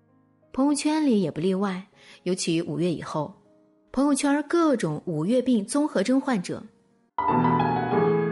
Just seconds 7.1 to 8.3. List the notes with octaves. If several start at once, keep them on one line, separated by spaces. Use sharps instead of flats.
B5
E2 B2 A3 A5
B5
G#5
F#5
A2 E3 G#3 G#5